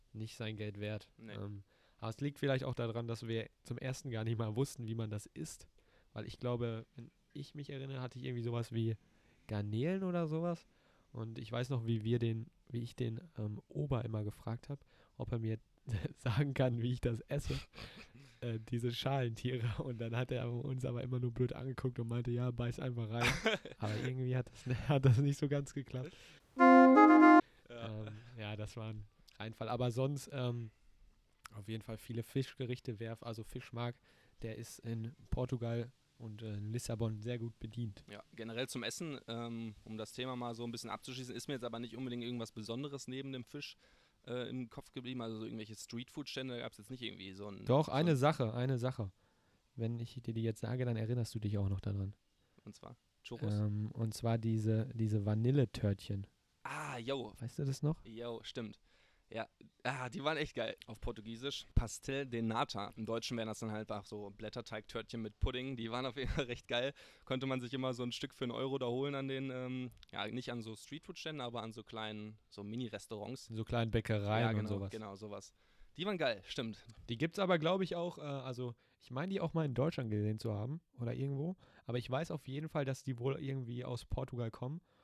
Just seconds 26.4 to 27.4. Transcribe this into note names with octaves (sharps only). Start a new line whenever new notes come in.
C4 F4
D#4 G#4
F4
F4